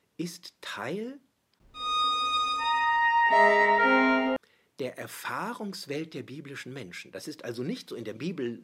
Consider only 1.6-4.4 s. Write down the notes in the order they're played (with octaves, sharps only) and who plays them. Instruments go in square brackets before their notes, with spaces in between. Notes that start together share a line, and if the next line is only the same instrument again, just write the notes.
[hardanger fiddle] D#6
[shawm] A#5
[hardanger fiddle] G#3 E5
[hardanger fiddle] C4 G#4 [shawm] A#4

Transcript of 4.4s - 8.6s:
der Erfahrungswelt der biblischen Menschen. Das ist also nicht so, in der Bibel